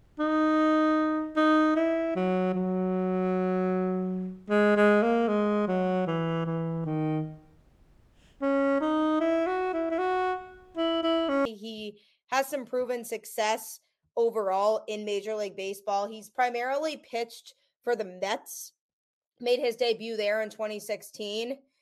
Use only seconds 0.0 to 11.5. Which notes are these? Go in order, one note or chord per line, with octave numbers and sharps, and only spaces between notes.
D#4
D#4
E4
F#3
F#3
G#3
G#3
A#3
G#3
F#3
E3
E3
D#3
C#4
D#4
E4
F#4
E4
E4
F#4
E4
E4
C#4